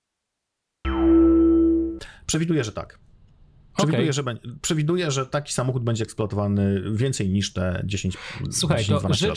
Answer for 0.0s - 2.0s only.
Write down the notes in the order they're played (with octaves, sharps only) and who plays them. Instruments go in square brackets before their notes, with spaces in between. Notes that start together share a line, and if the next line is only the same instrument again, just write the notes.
[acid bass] C2 [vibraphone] E4